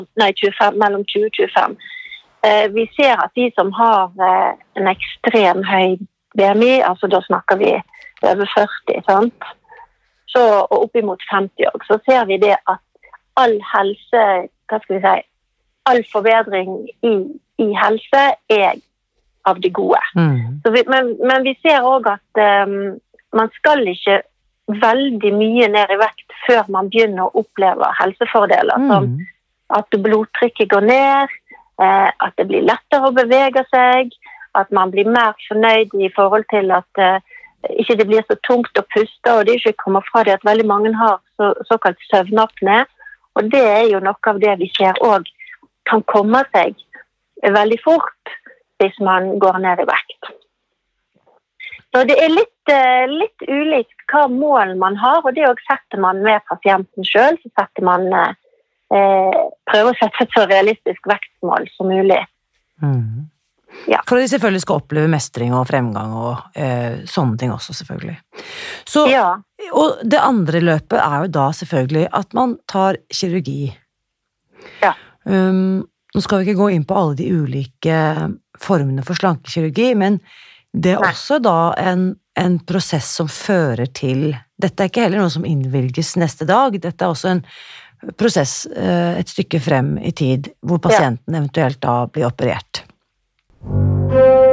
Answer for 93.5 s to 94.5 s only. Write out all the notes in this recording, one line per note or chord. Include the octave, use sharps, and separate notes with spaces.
G1
C4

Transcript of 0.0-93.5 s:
nei, 25, mellom 20 og 25. Eh, vi ser at de som har eh, en ekstrem høy BMI, altså da snakker vi over 40, sant? Så, og oppimot 50 òg, så ser vi det at all helse, hva skal vi si, all forbedring i, i helse er av det gode. Mm. Vi, men, men, vi ser òg at um, man skal ikke veldig mye ned i vekt før man begynner å oppleve helsefordeler. Mm. Som at blodtrykket går ned, at det blir lettere å bevege seg, at man blir mer fornøyd i forhold til at eh, ikke det blir så tungt å puste. og Det ikke kommer fra det at veldig mange har så, såkalt søvnapné. Og det er jo noe av det vi ser òg kan komme seg veldig fort hvis man går ned i vekt. Så Det er litt, eh, litt ulikt hva mål man har, og det òg setter man med pasienten sjøl. Så setter man eh, prøver å sette et så realistisk vekstmål som mulig. Mm. Ja. For at de selvfølgelig skal oppleve mestring og fremgang og eh, sånne ting også, selvfølgelig. Så, ja. Og det andre løpet er jo da selvfølgelig at man tar kirurgi. Ja. Um, nå skal vi ikke gå inn på alle de ulike formene for slankekirurgi, men det er Nei. også da en, en, prosess som fører til Dette er ikke heller noe som innvilges neste dag, dette er også en prosess eh, et stykke frem i tid, hvor pasienten eventuelt da blir operert.